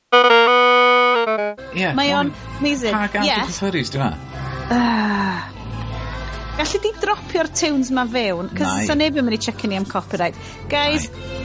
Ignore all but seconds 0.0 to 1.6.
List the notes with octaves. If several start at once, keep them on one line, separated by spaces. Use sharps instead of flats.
B3
B3
A#3
B3
A#3
A3
G#3